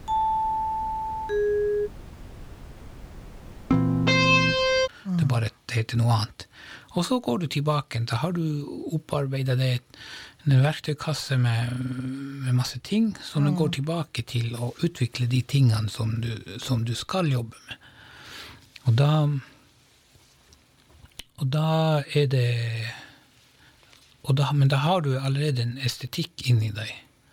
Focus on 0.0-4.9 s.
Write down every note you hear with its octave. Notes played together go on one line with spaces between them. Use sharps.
A5
G#4
A#2 E3 C4
C5